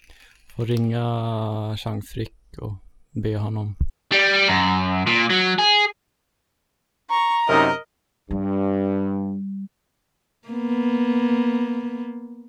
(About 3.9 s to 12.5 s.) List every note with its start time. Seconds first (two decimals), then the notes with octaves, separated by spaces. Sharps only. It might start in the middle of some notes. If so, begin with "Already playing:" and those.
4.12 G3
4.49 F#2
5.07 A#2
5.30 F#3
5.59 G#4
7.10 A#5 C#6
7.48 F#2 C3 D#4 A#4 D#5
8.31 G2 G3
10.48 A#3 B3